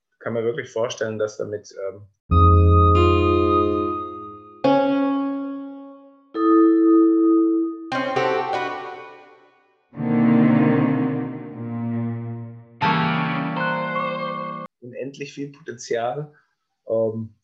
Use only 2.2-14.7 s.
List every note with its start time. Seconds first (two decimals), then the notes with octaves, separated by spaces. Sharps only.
2.31 F2 G#2 D#6
2.95 F4
4.64 C#4
6.34 E4 A4 D#6
7.92 C4 C#4
8.16 C4 F#4 G4 A4
8.53 D4 F#4 B4
9.93 B2 D3 D#3 A#3 C4
11.52 A#2
12.82 C#3 E3 G3 A#3 A5 C#6
13.57 C5 A#5 F#6
13.95 C#6 D6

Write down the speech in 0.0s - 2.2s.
kann mir wirklich vorstellen, dass damit ähm,